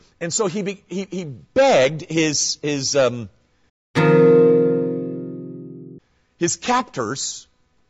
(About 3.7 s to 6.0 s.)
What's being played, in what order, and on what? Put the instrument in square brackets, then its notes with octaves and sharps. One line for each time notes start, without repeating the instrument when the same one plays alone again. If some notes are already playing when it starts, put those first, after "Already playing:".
[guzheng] C3 D#3 F3 A#4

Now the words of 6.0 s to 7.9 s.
his captors